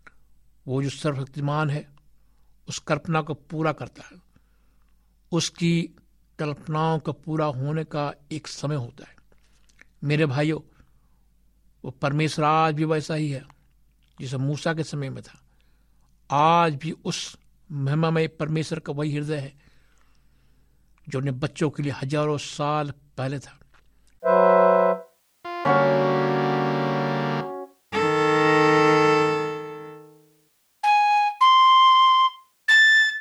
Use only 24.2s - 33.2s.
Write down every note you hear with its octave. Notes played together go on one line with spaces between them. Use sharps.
F#3 B4 C5 E5
F4
D3 G3 A#3 C#4 F#4 C#5
D#3 A4
G#5
C6
A6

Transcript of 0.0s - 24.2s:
वो जो सर्वशक्तिमान है, उस कल्पना को पूरा करता है। उसकी कल्पनाओं का पूरा होने का एक समय होता है। मेरे भाइयों, वो परमेश्वर आज भी वैसा ही है, जैसे मूसा के समय में था। आज भी उस महिमामय परमेश्वर का वही हृदय है जो अपने बच्चों के लिए हज़ारों साल पहले था,